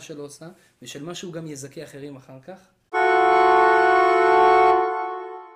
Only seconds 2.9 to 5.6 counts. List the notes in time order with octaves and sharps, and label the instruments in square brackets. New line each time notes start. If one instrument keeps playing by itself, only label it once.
[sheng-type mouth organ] F4 F#4 A4 F#5 C#6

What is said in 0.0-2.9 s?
שלו עושה, ושל מה שהוא גם יזכה אחרים אחר כך,